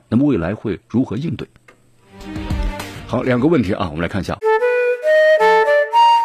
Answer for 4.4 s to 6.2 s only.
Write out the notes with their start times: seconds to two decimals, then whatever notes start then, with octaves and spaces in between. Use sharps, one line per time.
4.43 A4
4.60 B4
5.04 D#5
5.39 A4
5.66 D5
5.92 A#5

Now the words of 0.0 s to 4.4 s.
那么未来会如何应对？好，两个问题啊，我们来看一下。